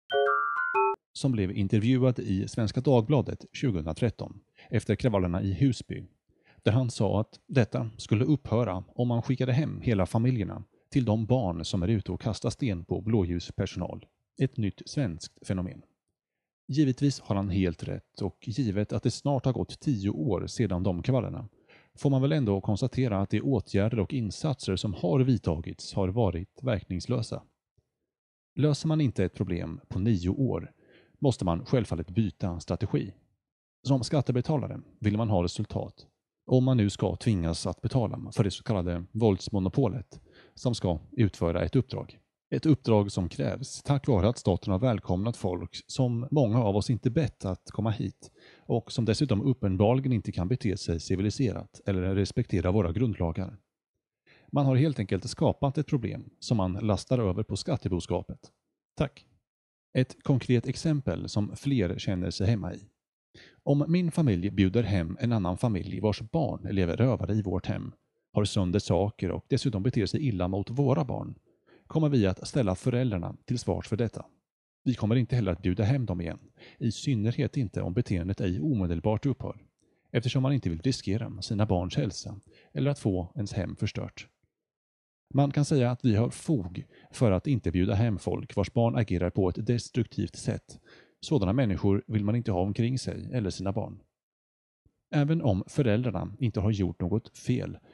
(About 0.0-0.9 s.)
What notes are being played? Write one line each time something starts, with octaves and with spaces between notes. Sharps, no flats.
G#4 C#5 F5 F#6 G7
D6 E6 F6 G6
C6 F6 F#6
G4 A5 C#6 E6 D#7